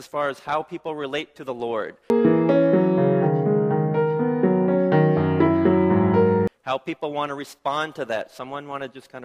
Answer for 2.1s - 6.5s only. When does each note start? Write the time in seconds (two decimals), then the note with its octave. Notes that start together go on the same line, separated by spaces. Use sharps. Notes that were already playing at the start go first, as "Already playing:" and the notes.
Already playing: A#3 G#4
2.25 E3
2.49 C#4
2.73 F#3
2.98 C#3
3.22 D#3
3.46 G#3
3.71 D#3
3.94 A#4
4.19 B3
4.43 F#3
4.68 C#4
4.92 D#3
5.17 F#2
5.40 E4
5.65 F#3
5.90 G#2
6.14 A#4